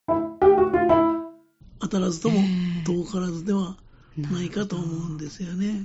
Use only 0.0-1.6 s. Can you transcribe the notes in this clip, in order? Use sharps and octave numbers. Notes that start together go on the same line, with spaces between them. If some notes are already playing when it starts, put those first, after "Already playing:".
E4
G4
F#4
F4
E4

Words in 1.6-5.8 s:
当たらずともええ。遠からずではないかと思うんですよね。